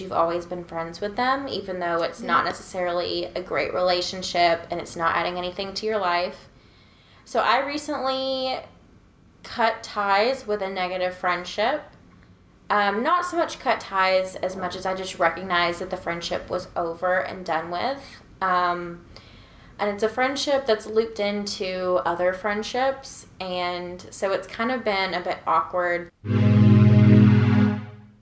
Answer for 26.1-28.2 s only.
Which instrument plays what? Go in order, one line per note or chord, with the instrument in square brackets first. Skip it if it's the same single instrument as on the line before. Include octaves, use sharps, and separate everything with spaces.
[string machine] G#2 B2 G#3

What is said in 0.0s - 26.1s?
you've always been friends with them, even though it's not necessarily a great relationship and it's not adding anything to your life. So I recently cut ties with a negative friendship. Um, not so much cut ties as much as I just recognized that the friendship was over and done with. Um, and it's a friendship that's looped into other friendships. And so it's kind of been a bit awkward.